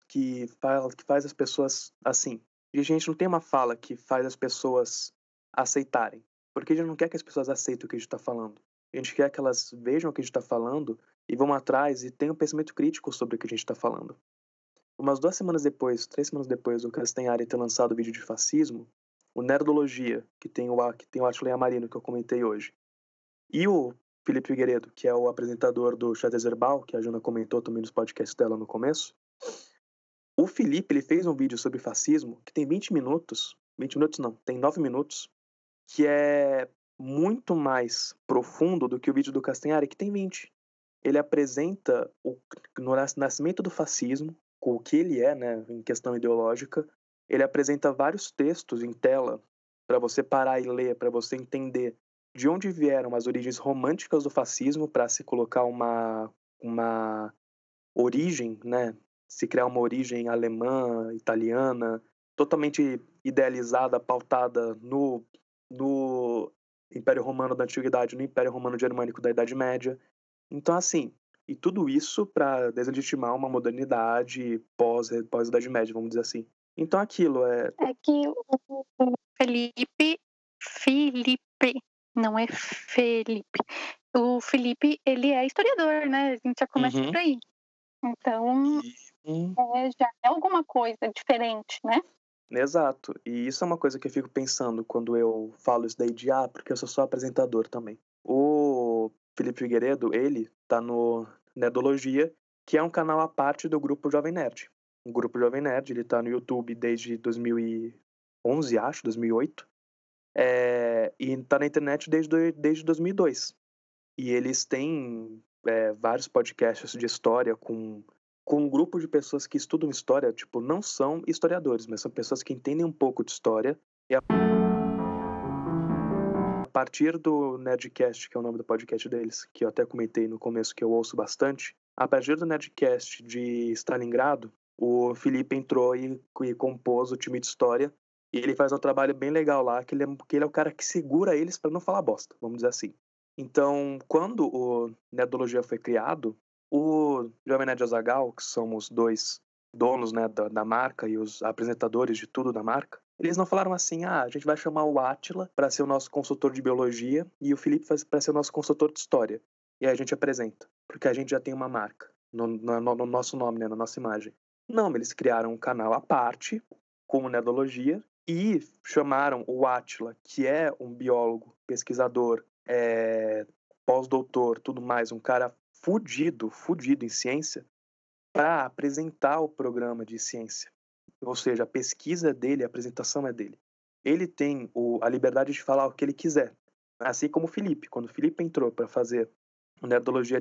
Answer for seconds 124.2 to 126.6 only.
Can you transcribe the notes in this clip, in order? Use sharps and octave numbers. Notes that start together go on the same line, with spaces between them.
F#2 A3
F#2
F#2
F2
F2
C#3
E3
D2
G3
B1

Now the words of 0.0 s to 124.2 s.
que, fala, que faz as pessoas assim. A gente não tem uma fala que faz as pessoas aceitarem. Porque a gente não quer que as pessoas aceitem o que a gente está falando. A gente quer que elas vejam o que a gente está falando e vão atrás e tenham um pensamento crítico sobre o que a gente está falando. Umas duas semanas depois, três semanas depois do Castanhari ter lançado o vídeo de fascismo, o Nerdologia, que tem o, que tem o Atila Amarino, que eu comentei hoje, e o Felipe Figueiredo, que é o apresentador do Xadrez Verbal, que a Jana comentou também nos podcasts dela no começo, o Felipe ele fez um vídeo sobre fascismo que tem 20 minutos, 20 minutos não, tem 9 minutos, que é muito mais profundo do que o vídeo do Castanhari, que tem 20. Ele apresenta o nascimento do fascismo, o que ele é, né, em questão ideológica. Ele apresenta vários textos em tela para você parar e ler, para você entender de onde vieram as origens românticas do fascismo para se colocar uma uma origem, né, se criar uma origem alemã, italiana, totalmente idealizada, pautada no no Império Romano da Antiguidade, no Império Romano Germânico da Idade Média. Então, assim, e tudo isso para deslegitimar uma modernidade pós, pós-Idade Média, vamos dizer assim. Então, aquilo é. É que o Felipe. Felipe, não é Felipe. O Felipe, ele é historiador, né? A gente já começa uhum. por aí. Então, uhum. é, já é alguma coisa diferente, né? Exato. E isso é uma coisa que eu fico pensando quando eu falo isso daí de ah, porque eu sou só apresentador também. O Felipe Figueiredo, ele tá no Nerdologia, que é um canal à parte do grupo Jovem Nerd. O grupo Jovem Nerd, ele tá no YouTube desde 2011, acho, 2008. É, e tá na internet desde, desde 2002. E eles têm é, vários podcasts de história com com um grupo de pessoas que estudam história, tipo, não são historiadores, mas são pessoas que entendem um pouco de história. E a